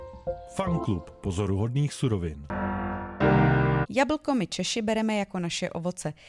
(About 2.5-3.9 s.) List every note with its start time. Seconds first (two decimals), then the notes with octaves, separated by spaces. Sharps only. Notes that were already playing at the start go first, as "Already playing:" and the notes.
Already playing: G1 F2
3.20 C2 C3 D#3 A#3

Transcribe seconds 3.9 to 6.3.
Jablko my Češi bereme jako naše ovoce.